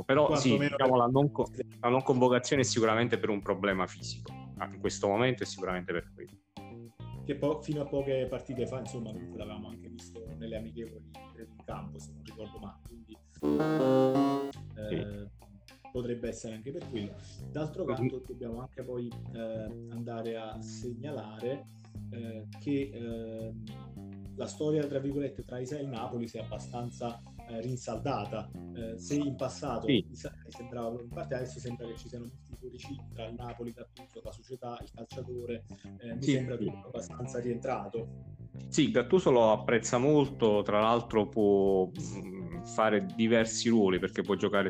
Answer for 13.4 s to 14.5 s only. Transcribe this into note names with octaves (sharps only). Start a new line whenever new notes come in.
D2
D#3
C3
C#3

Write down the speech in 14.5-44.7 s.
eh, sì. potrebbe essere anche per quello. D'altro canto dobbiamo anche poi eh, andare a segnalare eh, che ehm, la storia, tra virgolette, tra Isa e il Napoli si è abbastanza eh, rinsaldata. Eh, se in passato sì. sembrava in parte adesso sembra che ci siano molti cuoricini tra il Napoli, Gattuso, la società, il calciatore, eh, mi sì, sembra sì. tutto abbastanza rientrato. Sì, Gattuso lo apprezza molto, tra l'altro può mm, fare diversi ruoli perché può giocare